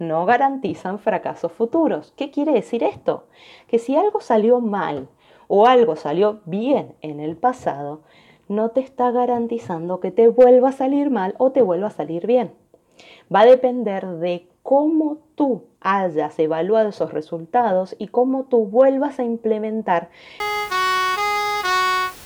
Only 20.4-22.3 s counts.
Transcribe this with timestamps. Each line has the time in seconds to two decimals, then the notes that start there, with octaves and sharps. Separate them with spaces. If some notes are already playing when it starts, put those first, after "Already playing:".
Already playing: G#4
20.71 F#4
21.17 G#4
21.64 F#4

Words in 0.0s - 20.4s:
no garantizan fracasos futuros. ¿Qué quiere decir esto? Que si algo salió mal o algo salió bien en el pasado, no te está garantizando que te vuelva a salir mal o te vuelva a salir bien. Va a depender de cómo tú hayas evaluado esos resultados y cómo tú vuelvas a implementar